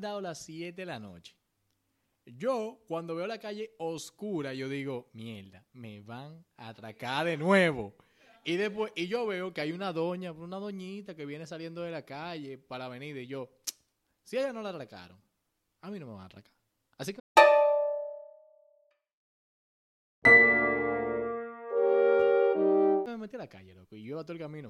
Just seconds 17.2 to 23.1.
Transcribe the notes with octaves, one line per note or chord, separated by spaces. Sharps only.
D5 D#5 A5
D2 A#2 A#3 B6
G4 A#4 C#5
G3 D#4 G4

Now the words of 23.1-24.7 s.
me metí a la calle, loco. Y yo a todo el camino